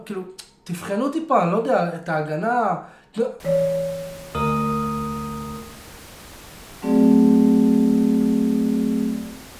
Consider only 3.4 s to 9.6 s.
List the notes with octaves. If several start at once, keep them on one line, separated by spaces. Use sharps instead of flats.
E3 C#5
D2 A#4 D#6
F#3 A3 C4 F#4 G#4 D5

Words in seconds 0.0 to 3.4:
כאילו, תבחנו טיפה, אני לא יודע, את ההגנה, לא,